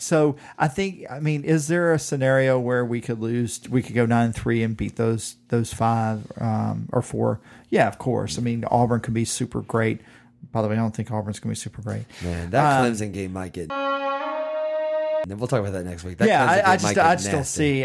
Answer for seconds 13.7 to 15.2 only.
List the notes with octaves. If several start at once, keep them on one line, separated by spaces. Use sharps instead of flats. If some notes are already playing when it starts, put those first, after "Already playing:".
Already playing: C#4
D#4